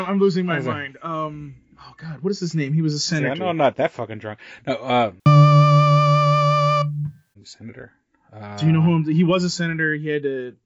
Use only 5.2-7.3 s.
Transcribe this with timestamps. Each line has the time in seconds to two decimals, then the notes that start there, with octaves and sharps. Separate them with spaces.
5.26 D3 D5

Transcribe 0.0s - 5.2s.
I'm losing my mind. Um, oh God, what is his name? He was a senator. I know I'm not that fucking drunk. No, uh,